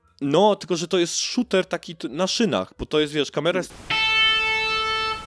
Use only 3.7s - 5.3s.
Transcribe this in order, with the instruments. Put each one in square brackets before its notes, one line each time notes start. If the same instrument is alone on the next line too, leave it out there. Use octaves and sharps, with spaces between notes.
[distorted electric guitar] A4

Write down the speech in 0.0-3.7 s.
No, tylko że to jest shooter taki na szynach, bo to jest, wiesz, kamera jest